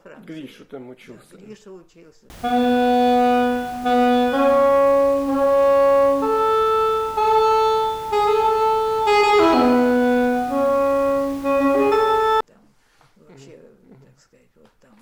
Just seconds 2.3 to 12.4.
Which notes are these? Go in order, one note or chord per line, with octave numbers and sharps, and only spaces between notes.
B3
B3
C#4
C#4
A4
A4
G#4
A4
A4
G#4
G#4
E4
B3
C#4
C#4
C#4
G#4
A4